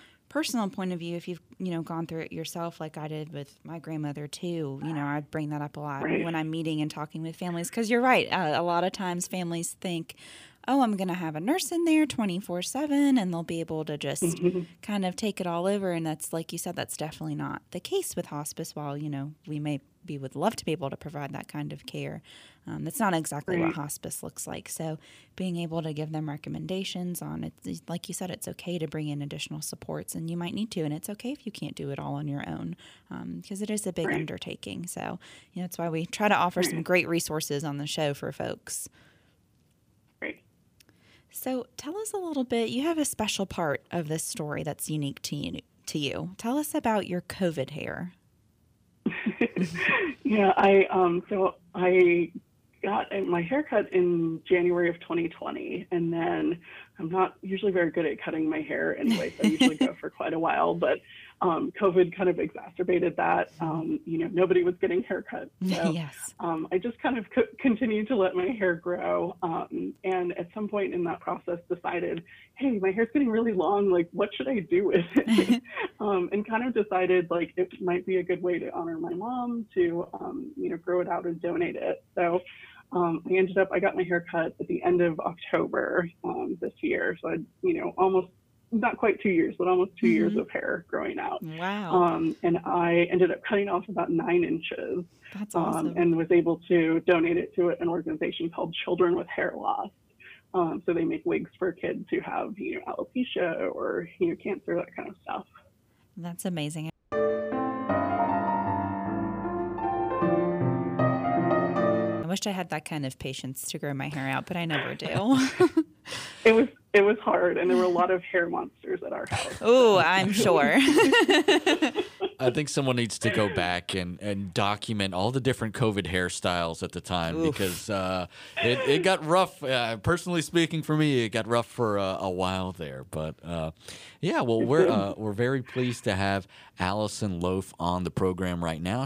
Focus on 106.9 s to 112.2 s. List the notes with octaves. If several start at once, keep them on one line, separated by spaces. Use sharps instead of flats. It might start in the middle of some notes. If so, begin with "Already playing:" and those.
A3 D5
C4
G2 D#5
F5
A#5
G2 A5
A#5
G2 A5
A1
F4
A5
F4 G5
C5
F3 D5
C3
C3 D#5
F5
F3
D#5
A2 D5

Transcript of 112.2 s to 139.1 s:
I wish I had that kind of patience to grow my hair out, but I never do. it was it was hard, and there were a lot of hair monsters at our house. Oh, I'm sure. I think someone needs to go back and, and document all the different COVID hairstyles at the time Oof. because uh, it, it got rough. Uh, personally speaking, for me, it got rough for a, a while there. But uh, yeah, well, we're uh, we're very pleased to have Allison Loaf on the program right now.